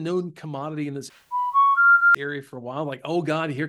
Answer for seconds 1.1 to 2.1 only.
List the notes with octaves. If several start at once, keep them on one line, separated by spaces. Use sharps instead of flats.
B5
C#6
F6
F6